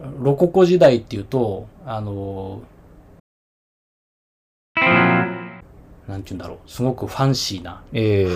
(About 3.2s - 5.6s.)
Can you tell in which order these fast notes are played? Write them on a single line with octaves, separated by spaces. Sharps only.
E4 C4 F3 A#2 F#3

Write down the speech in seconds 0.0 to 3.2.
ロココ時代っていうと、あのー